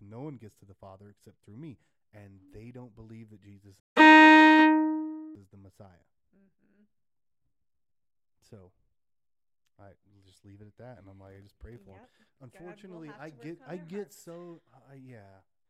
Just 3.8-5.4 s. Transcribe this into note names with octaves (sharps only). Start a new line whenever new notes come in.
D#4